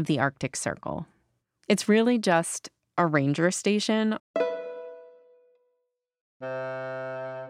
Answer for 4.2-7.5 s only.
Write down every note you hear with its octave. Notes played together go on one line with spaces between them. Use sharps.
B4 E5
C3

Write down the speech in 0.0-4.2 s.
of the Arctic Circle. It's really just a ranger station